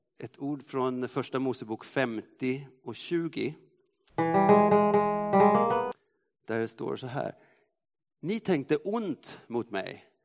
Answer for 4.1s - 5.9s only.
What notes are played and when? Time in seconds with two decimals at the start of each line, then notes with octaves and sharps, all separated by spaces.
4.18 E3
4.34 G3
4.49 G#3
4.71 G#3
4.94 G#3
5.33 G3
5.40 G#3
5.54 A#3
5.70 B3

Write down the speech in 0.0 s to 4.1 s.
ett ord från första Mosebok 50 och 20.